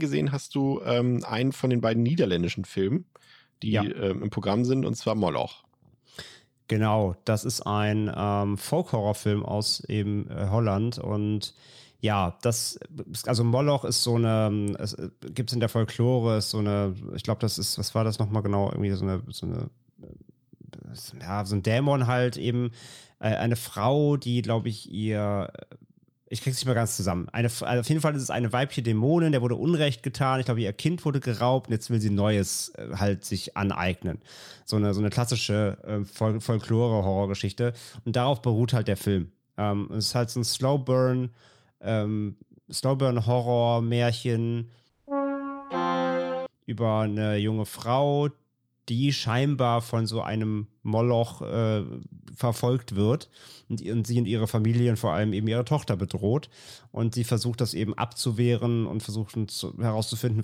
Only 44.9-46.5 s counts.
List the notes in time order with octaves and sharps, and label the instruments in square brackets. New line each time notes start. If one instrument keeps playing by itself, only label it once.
[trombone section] C#4
[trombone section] F3 [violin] C4